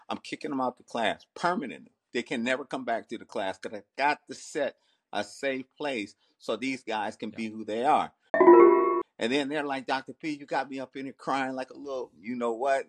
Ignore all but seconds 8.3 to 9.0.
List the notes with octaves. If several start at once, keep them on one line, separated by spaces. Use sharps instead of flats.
E5
F#4
F4
A#4
G4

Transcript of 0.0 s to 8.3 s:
i'm kicking them out the class permanently they can never come back to the class because i got to set a safe place so these guys can be who they are